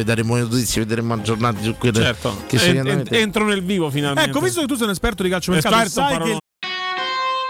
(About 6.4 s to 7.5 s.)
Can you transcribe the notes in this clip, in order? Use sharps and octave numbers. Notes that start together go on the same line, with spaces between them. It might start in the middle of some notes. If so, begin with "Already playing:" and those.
F#4
C5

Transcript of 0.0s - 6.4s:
daremo le notizie, vedremo aggiornati su quelle Certo. che En- me- en- entro nel vivo finalmente. Ecco, visto che tu sei un esperto di calciomercato, Esperto, sai che parolone.